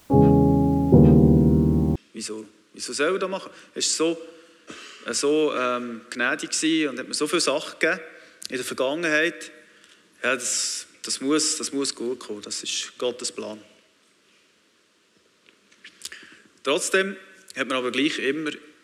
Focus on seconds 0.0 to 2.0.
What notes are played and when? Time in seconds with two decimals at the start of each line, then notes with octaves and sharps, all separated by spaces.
0.10 E2 C#3 G#3 C#4
0.92 D#2 C#3 E3 G3 B3